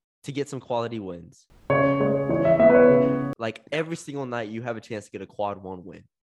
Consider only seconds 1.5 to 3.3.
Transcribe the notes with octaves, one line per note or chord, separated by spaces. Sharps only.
C#3 C#5
G#3 C#5
E3 C#5
E5
B3 E5
B4
C#5
C#3